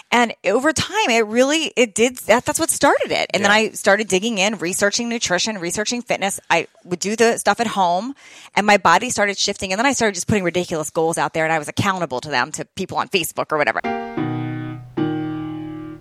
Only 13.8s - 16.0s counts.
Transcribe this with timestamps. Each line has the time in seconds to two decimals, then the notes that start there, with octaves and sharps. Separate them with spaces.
13.84 A#3 G4 F5 C7
14.17 B2 D#3
14.97 A#2 D#3